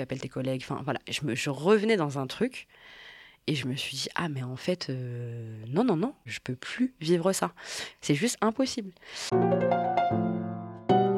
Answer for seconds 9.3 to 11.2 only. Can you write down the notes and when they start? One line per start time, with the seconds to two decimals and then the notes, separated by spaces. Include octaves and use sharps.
9.31 A#2 F#4
9.35 F3
9.42 G4
9.51 C#5
9.61 C5
9.71 F5
9.84 F#5
9.97 F5
10.11 A2 F3
10.89 B2 G3 F#5